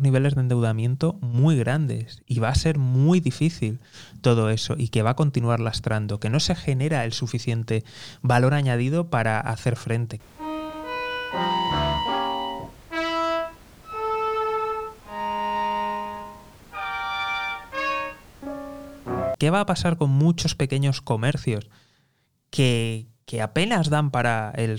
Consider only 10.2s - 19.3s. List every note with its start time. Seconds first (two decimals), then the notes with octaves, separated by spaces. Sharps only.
10.39 D#4
10.85 B4
11.33 F3 G3 C4 A#5 B5
11.70 D2 E3
12.06 A#3 C#4 G4
12.92 E4
13.88 A4 E6
15.07 G#3 A#5
16.73 A#4 D5 G5 D6
17.73 D#4 C#5
18.42 C#4 D5
19.06 C2 F#2 B2
19.18 C5 E5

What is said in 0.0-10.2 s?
niveles de endeudamiento muy grandes y va a ser muy difícil todo eso y que va a continuar lastrando, que no se genera el suficiente valor añadido para hacer frente.